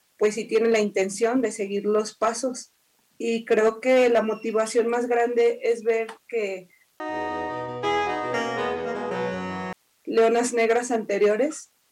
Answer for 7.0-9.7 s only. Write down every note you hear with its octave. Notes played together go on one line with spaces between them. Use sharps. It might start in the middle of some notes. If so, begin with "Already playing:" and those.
Already playing: D#4 F#4
E2
E2
B2
B2
E2 E4 G#4
E2
D#4 F#4
B2
A#3 C#4
B2
E2 G#3 B3
E2
A#3
B2 G#3
B2 F#3
F#2
E3